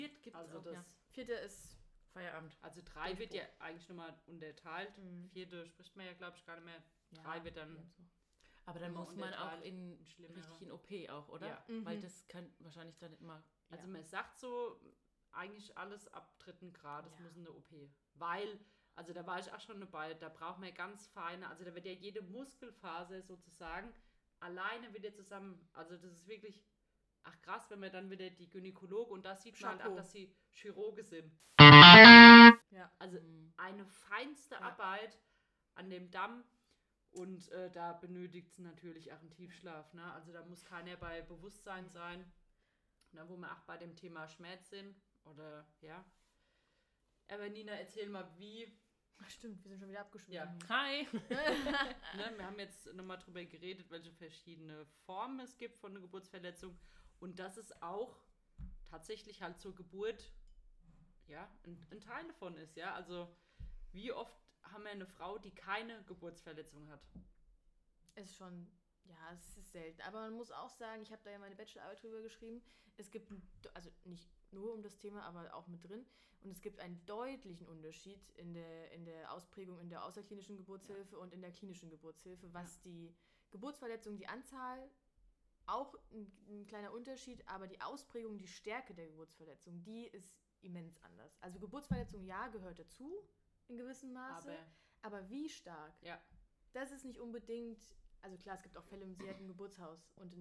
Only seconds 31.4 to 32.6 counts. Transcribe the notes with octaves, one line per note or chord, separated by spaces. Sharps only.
D3
D3
F3
A3
A#3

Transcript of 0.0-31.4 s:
Viert gibt's also auch, das, Vierter ist, Feierabend. Also drei wird ja eigentlich nochmal unterteilt. Mhm. Vierte spricht man ja, glaube ich, gar nicht mehr. ja, Drei wird dann. ja, so. Aber dann muss man auch in, richtig in OP auch, oder? Ja. Weil Mhm. das kann wahrscheinlich dann nicht mal. Also Ja. man sagt so, eigentlich alles ab dritten Grad, das Ja. muss eine OP. Weil Also da war ich auch schon dabei, da braucht man ganz feine, also da wird ja jede Muskelphase sozusagen alleine wieder zusammen, also das ist wirklich, ach krass, wenn man dann wieder die Gynäkologe und da sieht man halt auch, dass sie Chirurge sind.